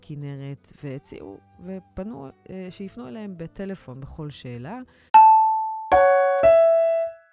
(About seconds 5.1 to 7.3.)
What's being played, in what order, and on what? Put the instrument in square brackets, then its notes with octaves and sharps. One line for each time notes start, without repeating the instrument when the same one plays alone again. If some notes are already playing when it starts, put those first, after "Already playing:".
[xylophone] A5
[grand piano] C#5 F#5
E5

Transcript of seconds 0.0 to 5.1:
כנרת, והציעו ופנו אה, שיפנו אליהם בטלפון בכל שאלה.